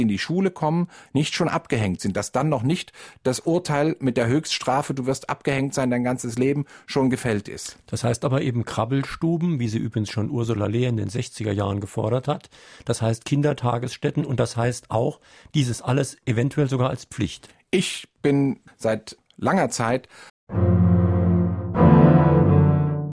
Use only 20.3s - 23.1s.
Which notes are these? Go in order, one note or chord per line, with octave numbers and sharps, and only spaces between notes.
F#2 A2 F3
E2 D3 E3 F3 A3 B3
F#2 D3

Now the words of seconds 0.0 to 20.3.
in die Schule kommen, nicht schon abgehängt sind, dass dann noch nicht das Urteil mit der Höchststrafe, du wirst abgehängt sein dein ganzes Leben, schon gefällt ist. Das heißt aber eben Krabbelstuben, wie sie übrigens schon Ursula Lehr in den 60er Jahren gefordert hat. Das heißt Kindertagesstätten und das heißt auch dieses alles eventuell sogar als Pflicht. Ich bin seit langer Zeit